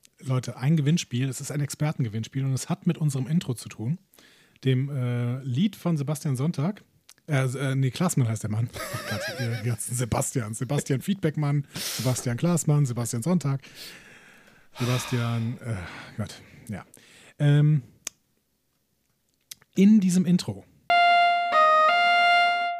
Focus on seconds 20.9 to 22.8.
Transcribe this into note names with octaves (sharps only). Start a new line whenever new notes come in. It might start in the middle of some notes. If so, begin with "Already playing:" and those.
Already playing: F5
D#5
F5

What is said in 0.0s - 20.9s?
Leute, ein Gewinnspiel. Es ist ein Expertengewinnspiel und es hat mit unserem Intro zu tun. Dem äh, Lied von Sebastian Sonntag. Äh, äh, nee, Klaasmann heißt der Mann. Sebastian. Sebastian Feedbackmann, Sebastian Klaasmann, Sebastian Sonntag, Sebastian, äh, Gott, ja. Ähm, in diesem Intro,